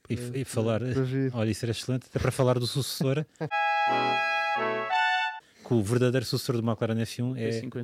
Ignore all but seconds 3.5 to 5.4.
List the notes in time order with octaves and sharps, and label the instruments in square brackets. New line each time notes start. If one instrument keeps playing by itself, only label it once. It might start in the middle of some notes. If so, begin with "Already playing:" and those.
Already playing: [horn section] E5 G#5
B2 G#3 C#4 E4
B2 A3 E4 C#5 E5
F#5 A5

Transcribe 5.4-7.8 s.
que o verdadeiro sucessor do McLaren F1 é T51.